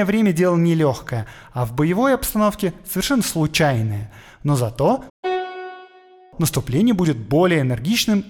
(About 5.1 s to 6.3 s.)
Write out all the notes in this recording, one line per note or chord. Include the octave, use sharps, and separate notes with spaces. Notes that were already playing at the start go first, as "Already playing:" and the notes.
F#4